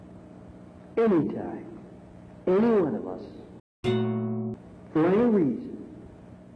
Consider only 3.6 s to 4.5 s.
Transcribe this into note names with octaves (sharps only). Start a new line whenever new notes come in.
A#2 F#3 A3 F5 F#5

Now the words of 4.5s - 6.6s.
for any reason,